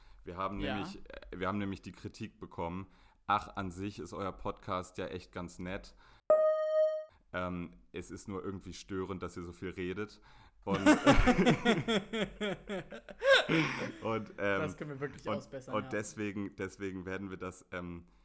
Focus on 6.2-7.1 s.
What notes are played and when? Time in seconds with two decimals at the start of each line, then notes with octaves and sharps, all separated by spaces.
6.30 D#5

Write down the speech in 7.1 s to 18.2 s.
Ähm, es ist nur irgendwie störend, dass ihr so viel redet. Und, und ähm, das können wir wirklich und, ausbessern. Und ja. deswegen, deswegen werden wir das, ähm,